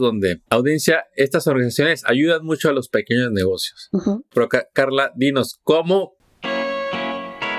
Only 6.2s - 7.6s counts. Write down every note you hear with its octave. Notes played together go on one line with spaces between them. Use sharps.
F#3 A#3 C#4 E4 C#5
F#3 A#3 C#4 E4
G#3 B3 E4 A#4 C#5